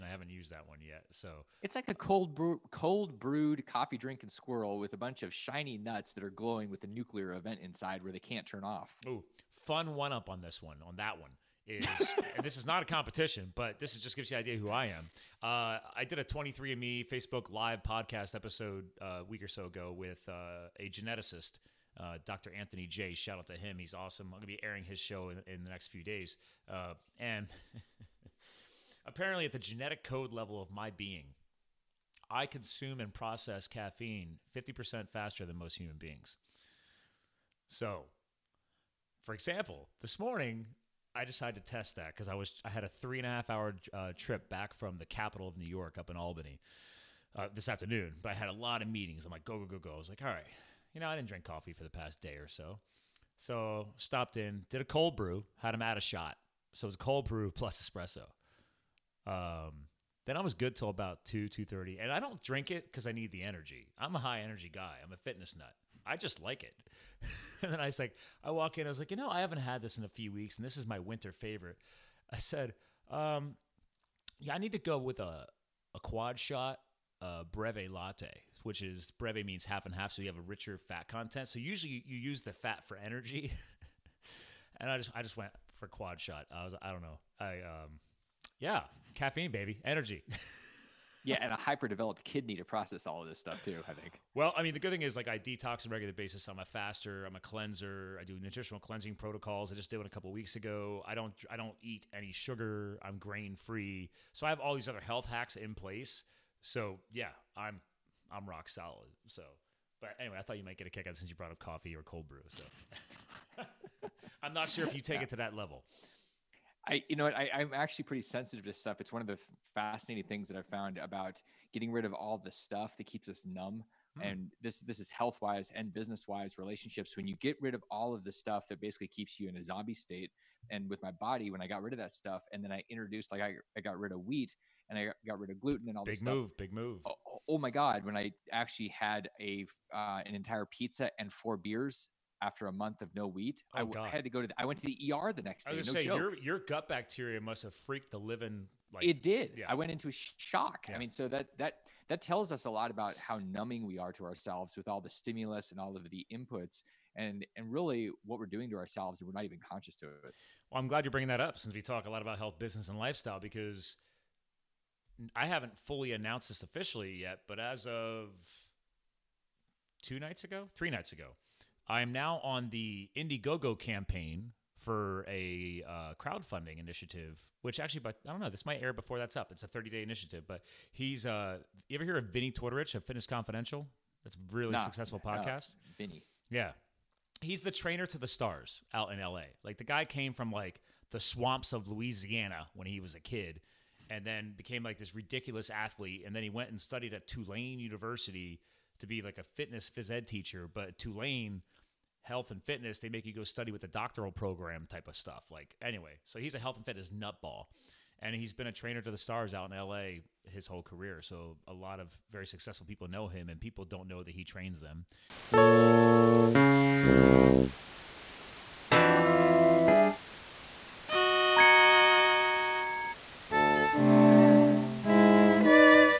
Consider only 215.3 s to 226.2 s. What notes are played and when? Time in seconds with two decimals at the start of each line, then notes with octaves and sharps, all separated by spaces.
215.54 A#2 A4 C#5
216.55 C#3
217.05 C2
218.92 F2 E3 D4 F#4 G4
219.25 F4 E5
219.88 G3 D4 G#4
221.10 F#4 D#5
221.57 A#5 G#6 C#7
223.52 D2 A4
223.96 C3 A3 D4
225.06 G#2 G#3 E4
225.64 D#4 B4 D5